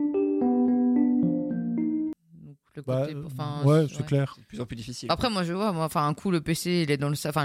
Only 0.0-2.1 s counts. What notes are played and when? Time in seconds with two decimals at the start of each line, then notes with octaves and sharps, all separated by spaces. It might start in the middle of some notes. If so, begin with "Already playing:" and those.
Already playing: D4
0.14 G4
0.41 B3
0.68 B3
0.96 D4
1.23 F3
1.51 A#3
1.78 D#4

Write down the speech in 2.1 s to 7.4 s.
Donc, le bah, enfin, ouais, c'est clair. C'est de plus en plus difficile. Après, moi, je vois, moi, enfin, un coup, le PC, il est dans le, enfin,